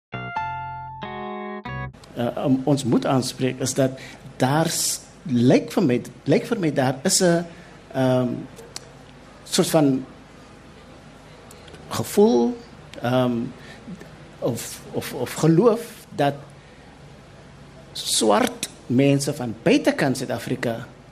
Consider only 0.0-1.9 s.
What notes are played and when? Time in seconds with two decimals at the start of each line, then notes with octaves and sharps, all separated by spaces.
0.14 B1 F5
0.37 F1 A5
1.03 G#3 F#4
1.65 F#1 C2 B3 C#5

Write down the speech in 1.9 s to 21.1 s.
uh, um, ons moet aanspreek is dat daar's lyk vir my lyk vir my daar is 'n ehm um, soort van gevoel um, of of of geloof dat swart mense van buitekant Suid-Afrika